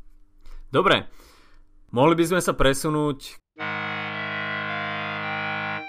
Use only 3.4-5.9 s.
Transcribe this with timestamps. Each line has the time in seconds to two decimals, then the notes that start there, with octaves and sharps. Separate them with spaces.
3.58 G#2 D#3 G#3 F#5
4.12 E5
4.67 F5
5.22 G5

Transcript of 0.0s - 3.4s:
Dobre, mohli by sme sa presunúť